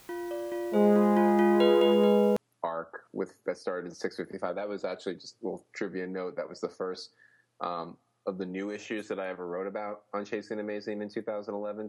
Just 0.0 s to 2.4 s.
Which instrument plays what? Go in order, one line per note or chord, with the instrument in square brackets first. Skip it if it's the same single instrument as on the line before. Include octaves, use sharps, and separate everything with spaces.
[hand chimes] F4
D5
F4
[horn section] G#3 [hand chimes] C5
[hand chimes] F4
F4
F4
B4
B4
B4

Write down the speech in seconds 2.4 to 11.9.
arc with that started in 655. That was actually just a little trivia note. That was the first um, of the new issues that I ever wrote about on Chasing Amazing in 2011.